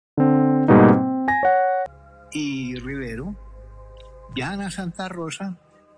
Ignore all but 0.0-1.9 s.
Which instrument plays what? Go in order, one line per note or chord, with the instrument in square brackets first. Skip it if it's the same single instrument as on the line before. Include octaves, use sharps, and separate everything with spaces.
[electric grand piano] D3 C4
G#2 B2 G3 A#3 D#4
C4
G#5 A#6
C#5 F#5